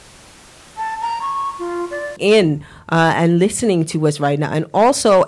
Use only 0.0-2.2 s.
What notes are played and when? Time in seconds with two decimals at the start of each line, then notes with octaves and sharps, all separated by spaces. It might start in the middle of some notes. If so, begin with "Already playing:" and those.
0.77 A5
1.02 A#5
1.22 C#6
1.59 F4
1.91 D5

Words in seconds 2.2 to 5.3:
in uh, and listening to us right now. And also,